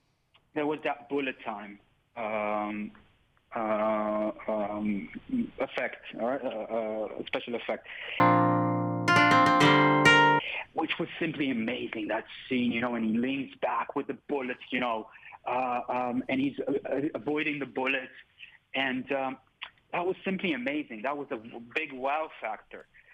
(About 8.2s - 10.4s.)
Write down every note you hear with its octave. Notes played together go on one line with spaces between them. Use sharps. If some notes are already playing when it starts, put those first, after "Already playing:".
Already playing: A#2 F3 A#3 C4 D4 F4
F4
D4
C4
C4
D3 G3 A#3 C5
A#4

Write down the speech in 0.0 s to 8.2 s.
there was that bullet time. Um, um, effect, or, uh, uh, special effect,